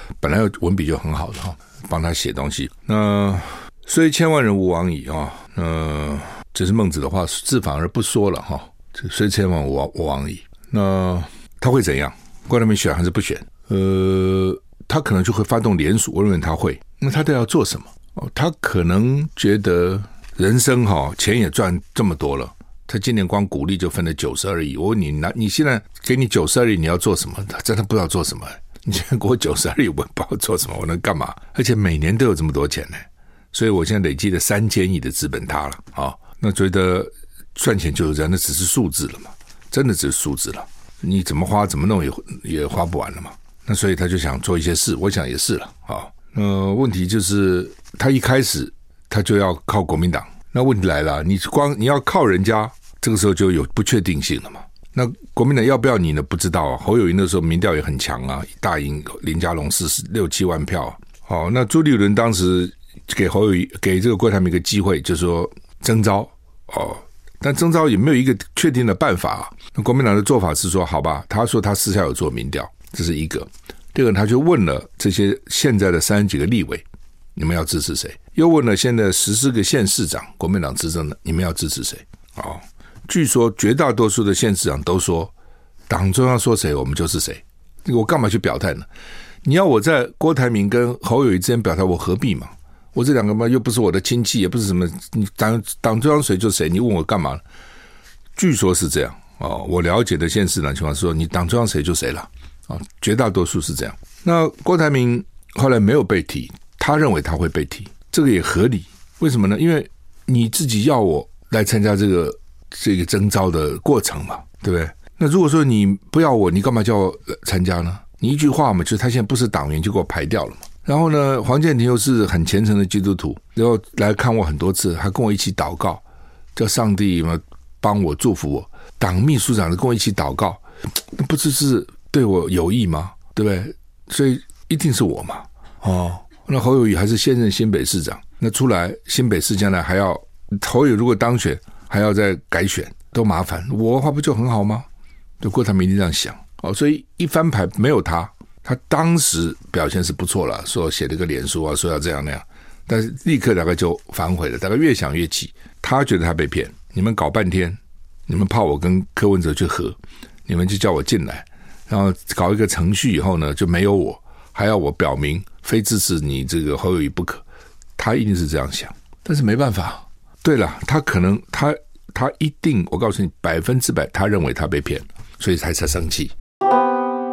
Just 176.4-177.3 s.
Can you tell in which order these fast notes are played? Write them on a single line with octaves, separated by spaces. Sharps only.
G4 C4 B3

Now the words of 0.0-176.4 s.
本来文笔就很好的哈，帮他写东西。那“虽千万人，吾往矣”啊，那这是孟子的话，自反而不说了哈。这“虽千万，吾吾往矣”，那他会怎样？郭台铭选还是不选？呃，他可能就会发动联署。我认为他会。那他都要做什么？哦，他可能觉得人生哈、哦，钱也赚这么多了。他今年光股利就分了九十二亿。我问你，那你现在给你九十二亿，你要做什么？他真的不知道做什么。你现在给我九十二亿，我不知道做什么，我能干嘛？而且每年都有这么多钱呢。所以我现在累积了三千亿的资本，他了啊、那觉得赚钱就是这样，那只是数字了嘛？真的只是数字了。你怎么花怎么弄也也花不完了嘛？那所以他就想做一些事，我想也是了啊。呃，问题就是他一开始他就要靠国民党，那问题来了，你光你要靠人家，这个时候就有不确定性了嘛。那国民党要不要你呢？不知道啊。侯友宜那时候民调也很强啊，大赢林佳龙四十六七万票。好，那朱立伦当时给侯友宜给这个郭台铭一个机会，就说征召哦。但征召也没有一个确定的办法啊。那国民党的做法是说，好吧，他说他私下有做民调，这是一个。第二个，他就问了这些现在的三十几个立委，你们要支持谁？又问了现在十四个县市长，国民党执政的，你们要支持谁？哦，据说绝大多数的县市长都说，党中央说谁，我们就是谁。我干嘛去表态呢？你要我在郭台铭跟侯友谊之间表态，我何必嘛？我这两个嘛，又不是我的亲戚，也不是什么，你党党中央谁就谁，你问我干嘛？据说是这样哦，我了解的县市长情况是说，你党中央谁就谁了啊，绝大多数是这样。那郭台铭后来没有被提，他认为他会被提，这个也合理。为什么呢？因为你自己要我来参加这个这个征召的过程嘛，对不对？那如果说你不要我，你干嘛叫我参加呢？你一句话嘛，就是他现在不是党员，就给我排掉了嘛。然后呢，黄建庭又是很虔诚的基督徒，然后来看我很多次，还跟我一起祷告，叫上帝嘛帮我祝福我。党秘书长跟我一起祷告，那不就是对我有益吗？对不对？所以一定是我嘛。哦，那侯友宜还是现任新北市长，那出来新北市将来还要侯友如果当选还要再改选，多麻烦。我的话不就很好吗？就郭台铭一定这样想哦，所以一翻牌没有他。他当时表现是不错了，说写了个脸书啊，说要这样那样，但是立刻大概就反悔了，大概越想越气。他觉得他被骗，你们搞半天，你们怕我跟柯文哲去和，你们就叫我进来，然后搞一个程序以后呢，就没有我，还要我表明非支持你这个侯友宜不可。他一定是这样想，但是没办法。对了，他可能他他一定，我告诉你百分之百，他认为他被骗，所以才才生气。